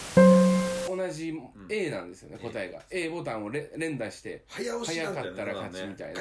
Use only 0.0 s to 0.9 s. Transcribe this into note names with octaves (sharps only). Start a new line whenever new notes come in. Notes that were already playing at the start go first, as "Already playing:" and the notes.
F#3 C5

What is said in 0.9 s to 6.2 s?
と同じ A なんですよね、答えが。A ボタンをれ連打して早押しなんだよね。早かったら勝ちみたいな。